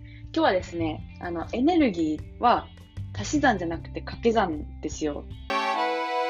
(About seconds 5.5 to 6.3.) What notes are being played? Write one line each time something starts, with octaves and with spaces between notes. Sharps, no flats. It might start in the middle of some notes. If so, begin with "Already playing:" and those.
Already playing: A3 C#4 G4 C#5 G5
E4 B4 F#5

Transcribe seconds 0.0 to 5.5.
今日はですね、あの、エネルギーは足し算じゃなくて掛け算ですよ。